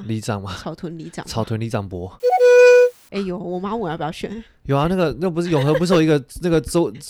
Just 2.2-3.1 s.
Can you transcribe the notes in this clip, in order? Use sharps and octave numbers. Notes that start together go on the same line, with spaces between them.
B4
F#5
B4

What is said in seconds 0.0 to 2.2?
里长吗？草屯里长，草屯里长伯。